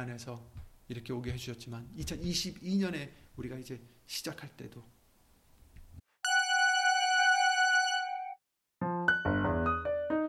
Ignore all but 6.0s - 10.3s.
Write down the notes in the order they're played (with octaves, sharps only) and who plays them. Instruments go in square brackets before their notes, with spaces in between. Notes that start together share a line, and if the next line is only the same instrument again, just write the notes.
[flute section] F#5 G5 [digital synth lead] F#6
[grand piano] F3
F#6
G1
E2
D#6
D5
D#4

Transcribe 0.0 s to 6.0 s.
안에서 이렇게 오게 해주셨지만 2022년에 우리가 이제 시작할 때도